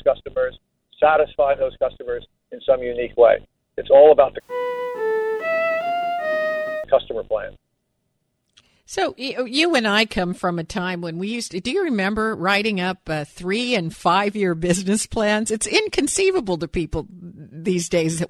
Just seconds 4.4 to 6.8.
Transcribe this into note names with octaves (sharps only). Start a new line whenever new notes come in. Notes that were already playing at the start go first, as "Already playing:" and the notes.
B4
A4
E5
F5
D#5